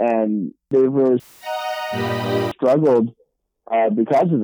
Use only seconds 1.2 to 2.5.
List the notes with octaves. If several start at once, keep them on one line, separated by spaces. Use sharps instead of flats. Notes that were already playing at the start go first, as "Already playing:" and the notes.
D#5 F#5 A#5
G2 A#2 G4 D#5 B5